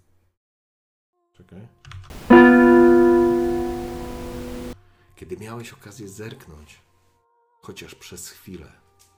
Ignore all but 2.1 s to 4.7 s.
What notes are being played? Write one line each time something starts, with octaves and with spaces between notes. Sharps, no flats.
B3 F4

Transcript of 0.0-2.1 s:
czekaj,